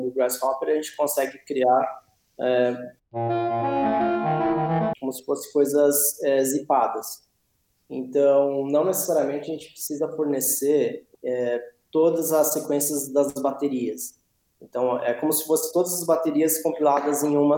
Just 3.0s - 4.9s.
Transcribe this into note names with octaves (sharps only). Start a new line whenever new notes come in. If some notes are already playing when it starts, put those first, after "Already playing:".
A#2
F4
A#2
C#4
A3
F4
D#3
E4
D#3
E3
A3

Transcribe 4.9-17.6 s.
como se fossem coisas é, zipadas. Então, não necessariamente a gente precisa fornecer é, todas as sequências das baterias. Então, é como se fossem todas as baterias compiladas em uma